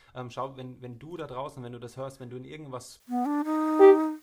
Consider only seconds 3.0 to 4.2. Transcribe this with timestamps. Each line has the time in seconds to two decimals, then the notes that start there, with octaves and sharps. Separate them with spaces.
3.09 B3
3.26 D4
3.45 D#4
3.80 G4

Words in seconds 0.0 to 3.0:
ähm, schau, wenn, wenn du da draußen, wenn du das hörst, wenn du in irgendwas